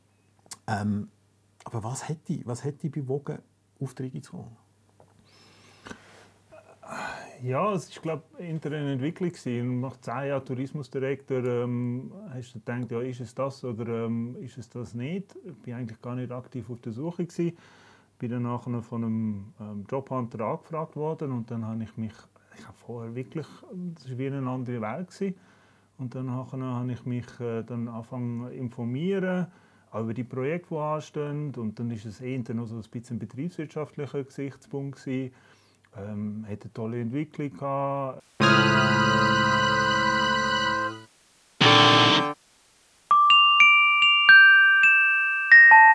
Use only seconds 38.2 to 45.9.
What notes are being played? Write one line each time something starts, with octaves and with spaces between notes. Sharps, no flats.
C#2 A2 C5 B5 D#6 F6 F#6 G#6
C2 A#2 D3 D#3 G5
D6
F7
D7
F7
G6
E7
A#6
A5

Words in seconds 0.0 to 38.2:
Ähm, aber was hat dich, was dich bewogen, auf die Rigi zu kommen? Ja, es war, glaube ich, eine Entwicklung. Gewesen. Nach zehn Jahren Tourismusdirektor ähm, hast du gedacht, ja, ist es das oder ähm, ist es das nicht? Ich war eigentlich gar nicht aktiv auf der Suche. Gewesen. Bin dann nachher von einem ähm, Jobhunter angefragt worden und dann habe ich mich, ich habe vorher wirklich, das war wie eine andere Welt. Gewesen. Und dann habe ich mich äh, dann angefangen informieren, auch über die Projekte, die anstehen. Und dann ist es eher noch so ein bisschen ein betriebswirtschaftlicher Gesichtspunkt gewesen ähm, hat eine tolle Entwicklung gehabt.